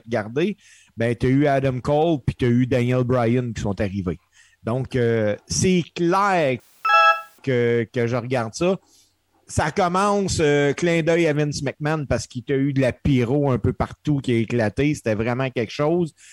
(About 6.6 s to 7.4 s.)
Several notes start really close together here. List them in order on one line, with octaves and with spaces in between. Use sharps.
E6 G#5 E5